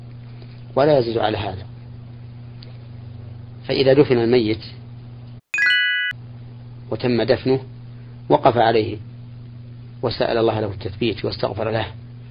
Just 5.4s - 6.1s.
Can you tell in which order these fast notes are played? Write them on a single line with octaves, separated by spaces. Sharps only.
D#7 G#6 B6 F#6 F#7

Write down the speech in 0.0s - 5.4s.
ولا يزيد على هذا. فإذا دفن الميت